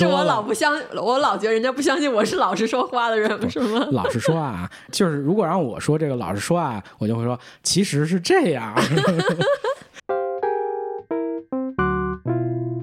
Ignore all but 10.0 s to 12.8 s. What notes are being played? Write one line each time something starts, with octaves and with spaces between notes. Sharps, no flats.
G4 C5 F5
G4 G#4 A#4 G5 G#5
E4 A#4
C4
D2 F#3 F#4 C6 D6 F#6
B2 E4 F4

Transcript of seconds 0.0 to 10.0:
是我老不相，我老觉得人家不相信我是老实说话的人，是吗？老实说啊，就是如果让我说这个老实说啊，我就会说其实是这样。